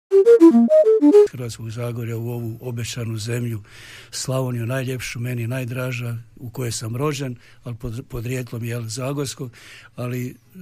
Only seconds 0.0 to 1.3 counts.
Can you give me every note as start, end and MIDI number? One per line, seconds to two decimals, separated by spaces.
0.12 0.21 67
0.25 0.35 70
0.40 0.51 64
0.52 0.67 58
0.69 0.81 75
0.85 0.97 69
1.01 1.10 62
1.12 1.20 68